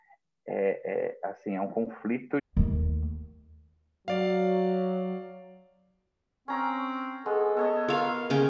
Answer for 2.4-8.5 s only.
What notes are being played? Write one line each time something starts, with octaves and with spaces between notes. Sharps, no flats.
D#2 A3
F#3 D5 F5
C4 C#4 A#5 C#6
G#3 B3 A4
B3 A4 C#5 D#5
F4 A4 A#4 F5
C#3 C#4 G5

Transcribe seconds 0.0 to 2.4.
é, é, assim, é um conflito